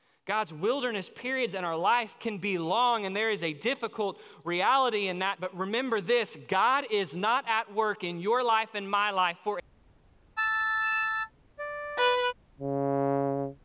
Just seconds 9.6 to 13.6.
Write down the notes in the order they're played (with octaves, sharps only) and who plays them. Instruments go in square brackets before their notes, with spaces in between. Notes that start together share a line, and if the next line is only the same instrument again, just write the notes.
[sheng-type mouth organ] A5 E6
D5
[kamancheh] B4
[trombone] C#3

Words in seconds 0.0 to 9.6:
God's wilderness periods in our life can be long, and there is a difficult reality in that. But remember this God is not at work in your life and my life for